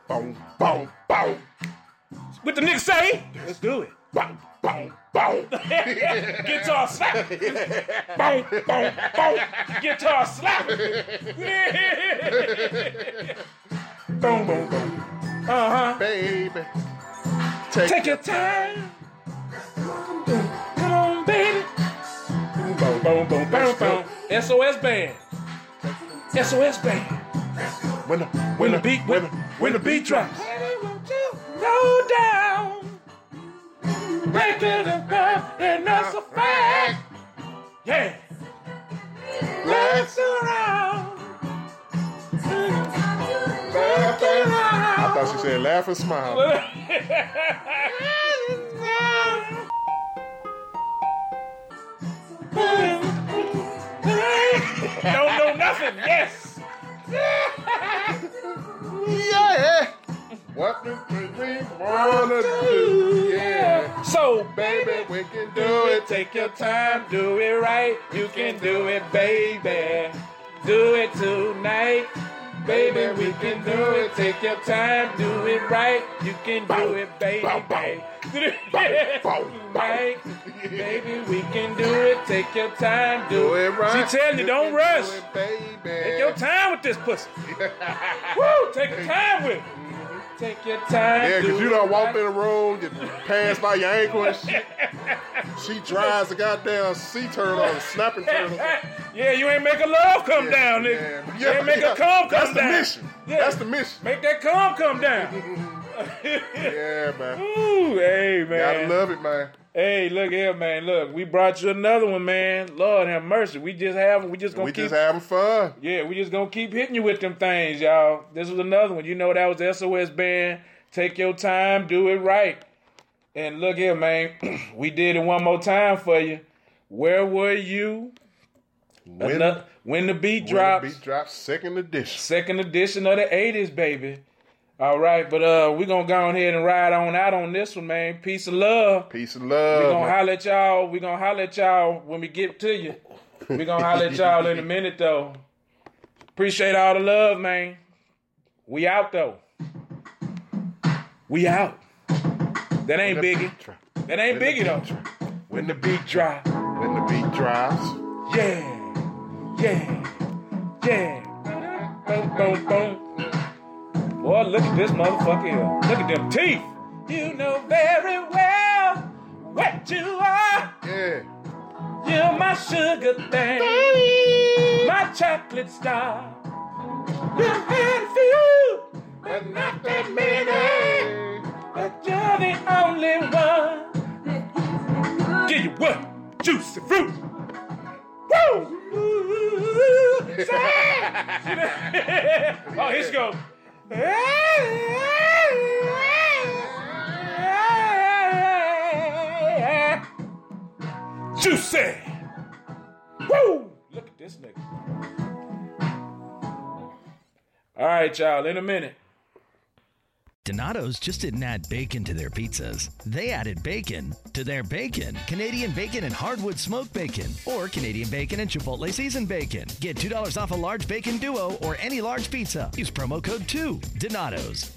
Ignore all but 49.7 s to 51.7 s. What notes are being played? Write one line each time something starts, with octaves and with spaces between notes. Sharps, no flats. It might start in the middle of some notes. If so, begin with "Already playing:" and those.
Already playing: A#5
G5
C5
G#4
A#5
G5
C5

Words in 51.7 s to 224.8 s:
Don't know nothing. Yes. Yeah. What do we wanna do? Yeah. So, Baby, we can do it. Take your time, do it right. You can do it, baby. Do it tonight. Baby, we can do it. Take your time, do it right. You can do it, baby. bow. Baby, we can do it. Take your time, do, Do it right. She telling you, don't rush. do it, baby. Take your time with this pussy. Woo! Take your time with it. Take your time. Yeah, because you don't walk in the room, you pass by your ankle and shit. She drives the goddamn sea turtle or snapping turtle. yeah, you ain't make a love come down, nigga. you ain't make a cum come That's down. That's the mission. Yeah. That's the mission. Make that cum come down. Yeah, man. Ooh, hey man. Gotta love it, man. Hey, look here, man. Look, we brought you another one, man. Lord have mercy. We just have we just gonna We keep just having fun. Yeah, we just gonna keep hitting you with them things, y'all. This was another one. You know that was the SOS band. Take your time, do it right. And look here, man. we did it one more time for you. Where were you? When, when the beat when the beat drops, second edition. Second edition of the 80s, baby. All right, but uh, we gonna go ahead and ride on out on this one, man. Peace of love. Peace and love. We gonna holler at y'all. We gonna holler at y'all when we get to you. We gonna holler at y'all in a minute though. Appreciate all the love, man. We out though. We out. That ain't Biggie. That ain't When Biggie though. When the beat drop. When the beat drops. Yeah. Yeah. Yeah. Boom, boom, boom. Boy, look at this motherfucker here. Look at them teeth. You know very well what you are. Yeah. You're my sugar thing, my chocolate star. You've had a few, but not that many. But you're the only one. Give you what? Juicy fruit. Woo! oh, here she goes. Juicy. Woo! Look at this nigga. All right, y'all. In a minute. Donato's just didn't add bacon to their pizzas. They added bacon to their bacon. Canadian bacon and hardwood smoked bacon, or Canadian bacon and Chipotle seasoned bacon. Get $2 off a large bacon duo or any large pizza. Use promo code 2. Donato's.